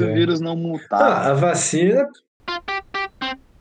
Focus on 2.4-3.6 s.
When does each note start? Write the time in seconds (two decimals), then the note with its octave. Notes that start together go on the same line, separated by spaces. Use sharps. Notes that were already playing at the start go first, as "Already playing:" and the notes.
2.48 F4
2.68 G4
2.95 G4
3.22 C4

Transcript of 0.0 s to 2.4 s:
o vírus não mutar. Ah, a vacina,